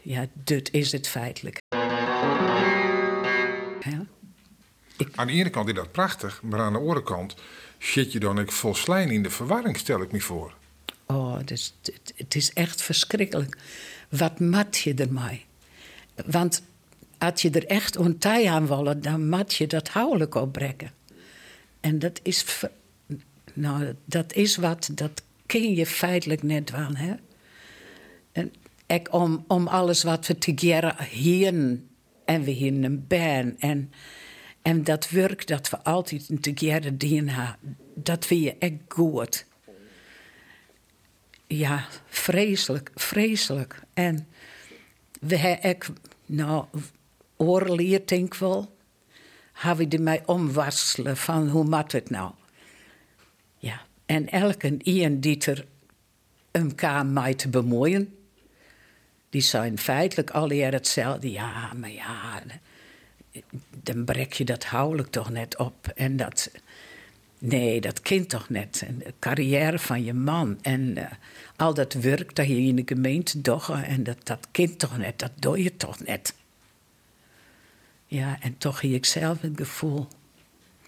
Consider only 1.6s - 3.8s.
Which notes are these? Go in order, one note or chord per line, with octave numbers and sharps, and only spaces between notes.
A#2 B3
A#2
B2
C#3 A#3
B2
F#3
A#2
G3
B2
B2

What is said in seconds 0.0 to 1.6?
Ja, dit is het feitelijk.